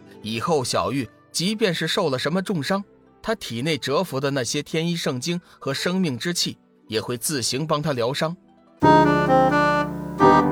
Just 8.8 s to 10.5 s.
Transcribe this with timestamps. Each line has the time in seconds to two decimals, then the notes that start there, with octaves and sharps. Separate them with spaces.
8.82 D2 D3 F3 G#3 D#4
9.04 D4
9.28 C4
9.51 D4
10.19 D#2 D3 G3 B3 D#4 G4